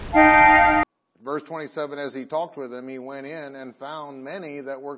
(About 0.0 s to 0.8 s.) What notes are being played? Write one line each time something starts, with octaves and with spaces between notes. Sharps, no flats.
D#4 F5 G5 A5